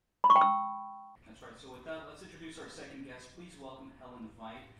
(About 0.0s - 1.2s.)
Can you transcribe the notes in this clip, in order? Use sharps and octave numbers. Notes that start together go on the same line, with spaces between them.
B5
C#6
G5
E6